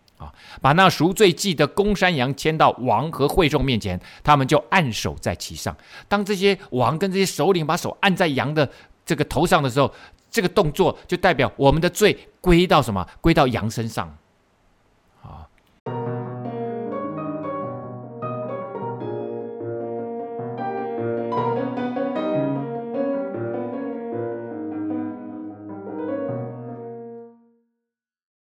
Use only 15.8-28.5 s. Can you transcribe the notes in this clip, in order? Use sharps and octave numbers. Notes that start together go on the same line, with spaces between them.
B2 A#4 A#5
B2
B2
A#3
G#3
G2
C#5 C#6
D#3
D#5 D#6
G2
G3 C#5 C#6
B2
B2
A#3
B2 D#5 D#6
G3
C#5 C#6
G3
A#4 A#5
B2
A#2 G#4 G#5
A#3
A#3
A#2
A#3
A#3
A#3
B2
A#3 G4 G5
A#3
A#2
A#3
B5
B2 A#4 A#5
B3 C#4 C#5
B3 B4
B3 C#4 C#5
G3 D#4 D#5
C#3
A#3
A#3
B3 C#4 C#5
G3
A#2
B3
A#3 C#4 C#5
A#3
A#2 B4
A#3
G#2
G#2
B3
G#2
G#2
G#2
G3
G#2 A#4
B4
A#3 C#4 C#5
B2
A#3
A#3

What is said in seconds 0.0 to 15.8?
啊，把那赎罪祭的公山羊牵到王和会众面前，他们就按手在其上。当这些王跟这些首领把手按在羊的这个头上的时候，这个动作就代表我们的罪归到什么？归到羊身上，啊，